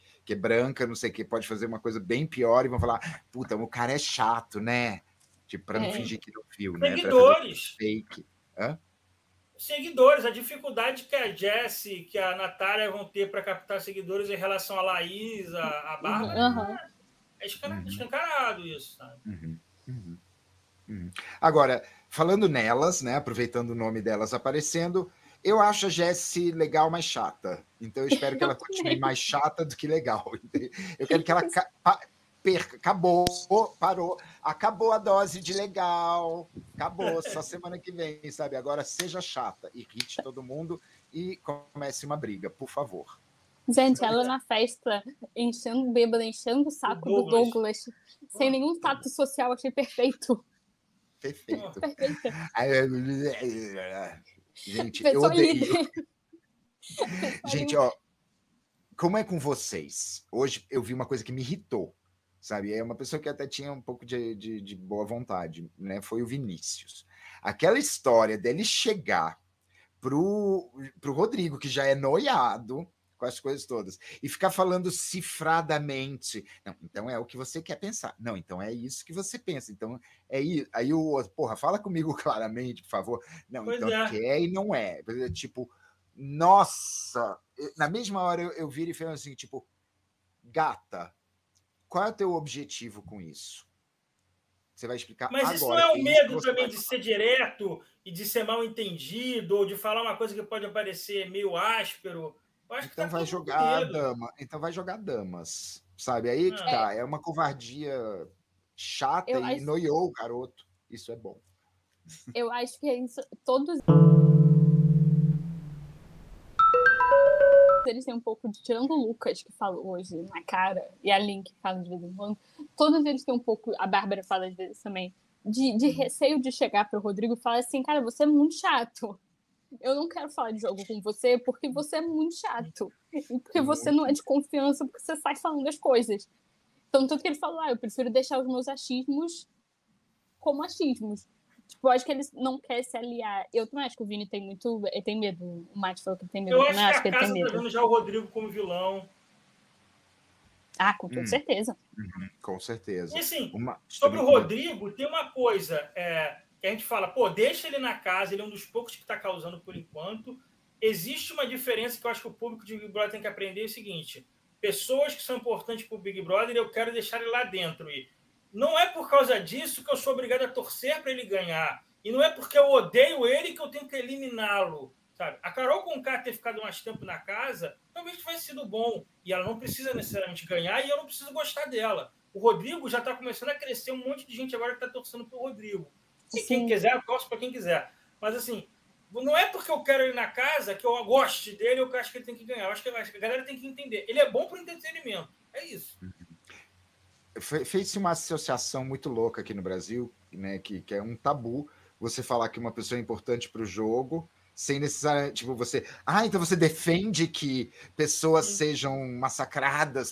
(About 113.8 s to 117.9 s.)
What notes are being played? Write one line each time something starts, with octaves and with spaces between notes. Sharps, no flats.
D3 E3
E6
B4
G6
B5
C#5
D5
C#5
C#5
E6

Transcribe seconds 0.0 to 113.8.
que é branca, não sei o que, pode fazer uma coisa bem pior e vão falar, puta, o cara é chato, né? Tipo, para não é. fingir que não viu, né? Seguidores. Fake. Hã? Seguidores, a dificuldade que a Jessie, que a Natália vão ter para captar seguidores em relação a Laís, a, a Bárbara, uhum. é escancarado isso, sabe? Uhum. Uhum. Uhum. Agora, falando nelas, né, aproveitando o nome delas aparecendo, eu acho a Jessie legal, mas chata. Então eu espero que ela continue mais chata do que legal. Eu quero que ela perca. Acabou, parou. Acabou a dose de legal. Acabou, só semana que vem, sabe? Agora seja chata, irrite todo mundo e comece uma briga, por favor. Gente, ela na festa, enchendo bêbada, enchendo o saco Douglas. do Douglas, sem nenhum tato social, achei perfeito. Perfeito. Gente, eu odeio. Gente, ó, como é com vocês? Hoje eu vi uma coisa que me irritou, sabe? É uma pessoa que até tinha um pouco de, de, de boa vontade, né? Foi o Vinícius. Aquela história dele chegar pro, pro Rodrigo, que já é noiado, com as coisas todas. E ficar falando cifradamente. Não, então é o que você quer pensar. Não, então é isso que você pensa. Então é isso. Aí o outro, porra, fala comigo claramente, por favor. Não, pois então é. quer e não é. Tipo, nossa! Na mesma hora eu, eu viro e falo assim, tipo, gata, qual é o teu objetivo com isso? Você vai explicar Mas agora. isso não é o medo também de ser direto e de ser mal entendido, ou de falar uma coisa que pode parecer meio áspero então tá vai jogar dama, então vai jogar damas, sabe? Aí que é. tá, é uma covardia chata eu e acho... noiou o garoto. Isso é bom. Eu acho que é isso, todos